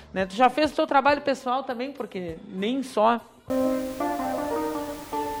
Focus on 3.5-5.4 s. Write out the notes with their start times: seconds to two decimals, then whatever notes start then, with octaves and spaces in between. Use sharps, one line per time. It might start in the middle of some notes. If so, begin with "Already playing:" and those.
Already playing: C4 D5 D#5
3.63 D#4 D#5
4.00 D4 F4 F5
4.19 C4
4.25 D5
4.33 D#5
4.38 D4 D5
4.50 A#4 A#5
4.56 D#4
4.75 D4
5.12 D4 A4 A5